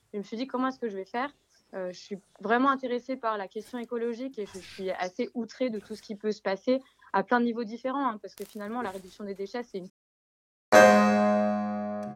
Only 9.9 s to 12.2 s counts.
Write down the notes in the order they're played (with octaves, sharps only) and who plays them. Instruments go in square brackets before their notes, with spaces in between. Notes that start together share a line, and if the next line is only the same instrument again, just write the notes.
[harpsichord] G#2 G#3 C5